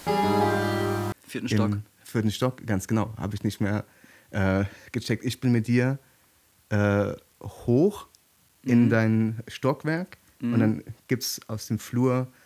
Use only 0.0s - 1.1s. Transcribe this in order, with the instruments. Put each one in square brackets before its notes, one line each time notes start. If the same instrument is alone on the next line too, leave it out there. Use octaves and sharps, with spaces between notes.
[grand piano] G3 [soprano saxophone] G#4
[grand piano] G#2
[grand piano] F4 [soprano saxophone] G4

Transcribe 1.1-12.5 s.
Vierten Stock. Vierten Stock, ganz genau. Habe ich nicht mehr äh, gecheckt. Ich bin mit dir äh, hoch in mhm. dein Stockwerk mhm. und dann gibt es aus dem Flur